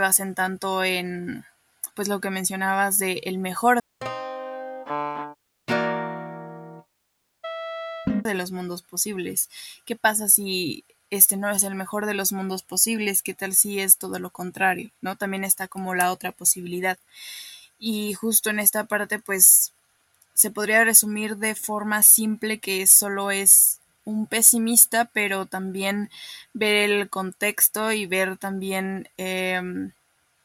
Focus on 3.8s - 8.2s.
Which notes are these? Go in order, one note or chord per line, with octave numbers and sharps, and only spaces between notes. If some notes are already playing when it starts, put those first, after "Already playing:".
C4 D#4
D3
E3 A#3 F#4 A#4 D5
E5
G3 G#3 A#3 C4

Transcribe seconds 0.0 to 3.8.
basen tanto en pues lo que mencionabas de el mejor